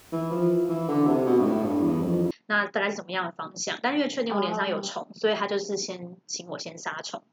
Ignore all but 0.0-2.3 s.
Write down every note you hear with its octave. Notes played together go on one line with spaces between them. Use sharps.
E3
F3
E3
D3
C3
B2
G2
A2
G2
E2
F2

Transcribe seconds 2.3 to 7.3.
那大概是什么样的方向，但因为确定我脸上有虫，所以他就是先请我先杀虫。